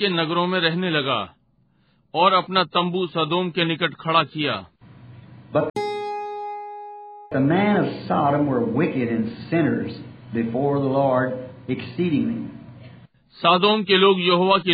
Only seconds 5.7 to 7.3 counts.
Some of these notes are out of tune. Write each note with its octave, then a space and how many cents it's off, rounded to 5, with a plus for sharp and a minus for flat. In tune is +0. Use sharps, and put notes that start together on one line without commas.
G#4 -5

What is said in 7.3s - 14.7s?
the men of Sodom were wicked and sinners before the Lord exceedingly. सादोम के लोग यहोवा के